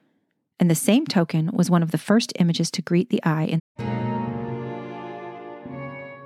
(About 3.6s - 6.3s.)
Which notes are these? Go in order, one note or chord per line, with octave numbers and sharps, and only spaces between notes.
B2 F#3 G#3 A#3 C4 C#4 D#4 A4
C3 D4 F4 G#4
C#3 C4 C#5